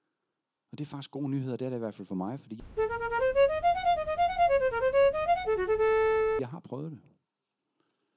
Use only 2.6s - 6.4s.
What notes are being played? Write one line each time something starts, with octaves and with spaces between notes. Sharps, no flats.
A4
A#4
A#4
A#4
C5
C#5
D#5
F5
F#5
F5
D#5
D#5
F5
F#5
F5
C#5
C5
A#4
C5
C#5
D#5
F5
F#5
A4
F#4
A4
A4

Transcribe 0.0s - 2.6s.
Og det er faktisk gode nyheder, det er det i hvert fald for mig, fordi